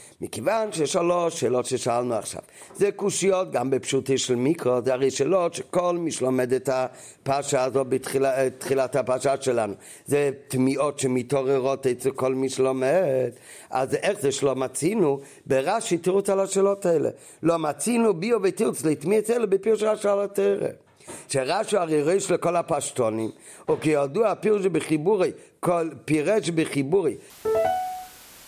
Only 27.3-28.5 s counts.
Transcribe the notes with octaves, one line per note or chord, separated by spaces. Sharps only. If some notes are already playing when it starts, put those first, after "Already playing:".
A4
E5
F#5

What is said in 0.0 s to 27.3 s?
מכיוון ששלוש שאלות ששאלנו עכשיו, זה קושיות גם בפשוטי של מיקרו, זה הרי שאלות שכל מי שלומד את הפרשה הזו בתחילת הפרשה שלנו, זה תמיהות שמתעוררות אצל כל מי שלומד, אז איך זה שלא מצינו? ברש"י תירוץ על השאלות האלה, לא מצינו ביו ותירוץ לתמי את אלה בפירוש רש"י על התרא שרש"י הרי ריש לכל הפשטונים, או כי ידוע פירוש בחיבורי, כל, פירש בחיבורי,